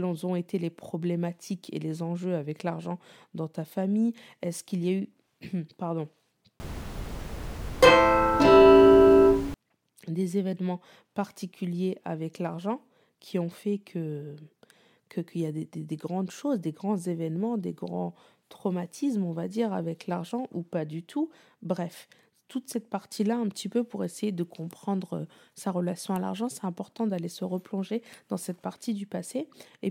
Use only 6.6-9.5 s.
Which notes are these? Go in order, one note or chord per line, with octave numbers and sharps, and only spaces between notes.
A2 C5
G3 C#4 E4